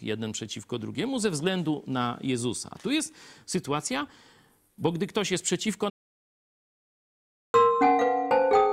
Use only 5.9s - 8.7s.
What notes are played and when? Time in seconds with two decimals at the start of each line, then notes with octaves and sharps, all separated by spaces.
7.54 A#4 C6 E6
7.81 C#4 F#5 G#5
7.99 B4 F5
8.31 B4 C5 G#5 A5
8.51 G#4 G5 D#6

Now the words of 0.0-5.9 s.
jeden przeciwko drugiemu ze względu na Jezusa. A tu jest sytuacja, bo gdy ktoś jest przeciwko